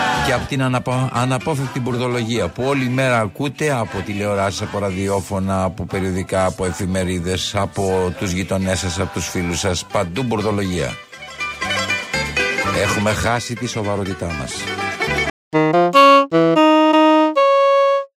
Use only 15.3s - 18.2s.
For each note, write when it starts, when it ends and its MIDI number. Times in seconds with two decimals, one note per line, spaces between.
15.54 15.70 51
15.73 15.87 53
15.95 16.19 61
16.33 16.54 52
16.56 16.88 63
16.93 17.28 63
17.37 17.99 73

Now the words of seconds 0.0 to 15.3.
Και από την αναπο... αναπόφευκτη μπουρδολογία που όλη μέρα ακούτε από τηλεοράσεις, από ραδιόφωνα, από περιοδικά, από εφημερίδες, από τους γειτονές σας, από τους φίλους σας, παντού μπουρδολογία. Έχουμε χάσει τη σοβαρότητά μας.